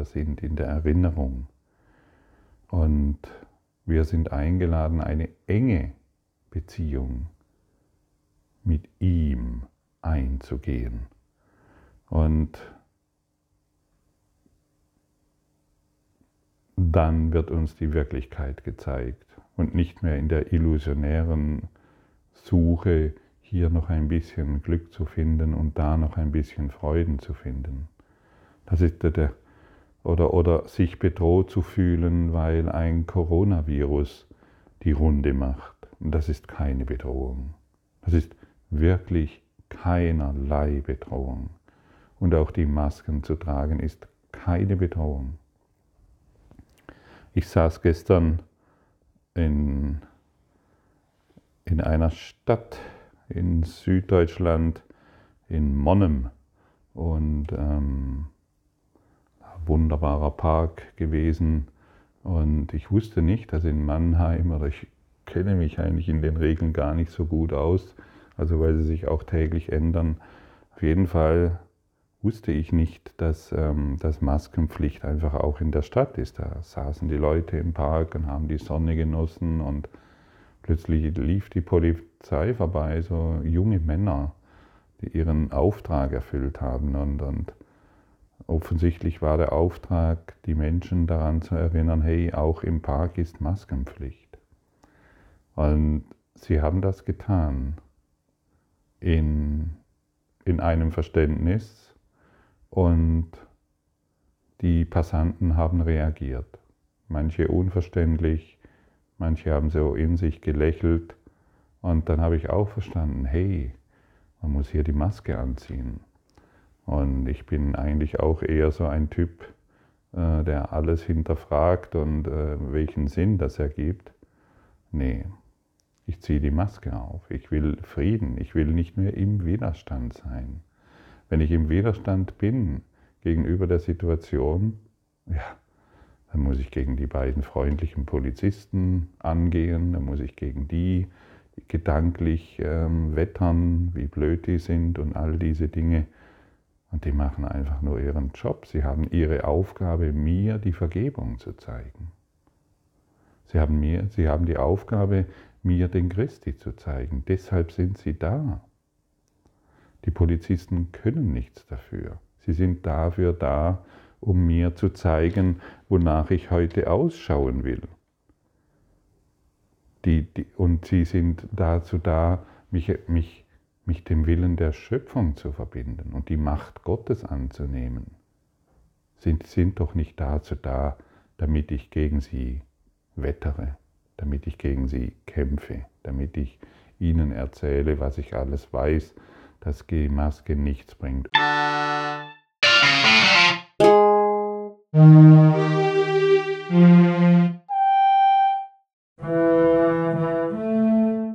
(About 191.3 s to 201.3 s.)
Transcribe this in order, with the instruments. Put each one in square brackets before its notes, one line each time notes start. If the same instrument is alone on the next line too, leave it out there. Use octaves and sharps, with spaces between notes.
[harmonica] D3 F#4 [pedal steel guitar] A5
[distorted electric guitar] D5 F5
C#3
A2
F#3 G3
F3
[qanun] G#3 G#4
[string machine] D#3
G4
F3
[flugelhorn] G5
[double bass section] E3
E3
A3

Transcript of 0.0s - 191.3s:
sind, in der Erinnerung. Und wir sind eingeladen, eine enge Beziehung mit ihm einzugehen. Und dann wird uns die Wirklichkeit gezeigt und nicht mehr in der illusionären Suche, hier noch ein bisschen Glück zu finden und da noch ein bisschen Freuden zu finden. Das ist der, oder, oder sich bedroht zu fühlen, weil ein Coronavirus die Runde macht. Und das ist keine Bedrohung. Das ist wirklich keinerlei Bedrohung. Und auch die Masken zu tragen ist keine Bedrohung. Ich saß gestern in, in einer Stadt in Süddeutschland, in Monnem, und ähm, wunderbarer Park gewesen. Und ich wusste nicht, dass in Mannheim, oder ich kenne mich eigentlich in den Regeln gar nicht so gut aus, also weil sie sich auch täglich ändern. Auf jeden Fall wusste ich nicht, dass, ähm, dass Maskenpflicht einfach auch in der Stadt ist. Da saßen die Leute im Park und haben die Sonne genossen und plötzlich lief die Polizei vorbei, so junge Männer, die ihren Auftrag erfüllt haben und, und Offensichtlich war der Auftrag, die Menschen daran zu erinnern, hey, auch im Park ist Maskenpflicht. Und sie haben das getan in, in einem Verständnis und die Passanten haben reagiert. Manche unverständlich, manche haben so in sich gelächelt und dann habe ich auch verstanden, hey, man muss hier die Maske anziehen. Und ich bin eigentlich auch eher so ein Typ, äh, der alles hinterfragt und äh, welchen Sinn das ergibt. Nee, ich ziehe die Maske auf. Ich will Frieden. Ich will nicht mehr im Widerstand sein. Wenn ich im Widerstand bin gegenüber der Situation, ja, dann muss ich gegen die beiden freundlichen Polizisten angehen, dann muss ich gegen die gedanklich ähm, wettern, wie blöd die sind und all diese Dinge. Und die machen einfach nur ihren Job. Sie haben ihre Aufgabe, mir die Vergebung zu zeigen. Sie haben, mir, sie haben die Aufgabe, mir den Christi zu zeigen. Deshalb sind sie da. Die Polizisten können nichts dafür. Sie sind dafür da, um mir zu zeigen, wonach ich heute ausschauen will. Die, die, und sie sind dazu da, mich, mich mich dem Willen der Schöpfung zu verbinden und die Macht Gottes anzunehmen, sind, sind doch nicht dazu da, damit ich gegen sie wettere, damit ich gegen sie kämpfe, damit ich ihnen erzähle, was ich alles weiß, dass die Maske nichts bringt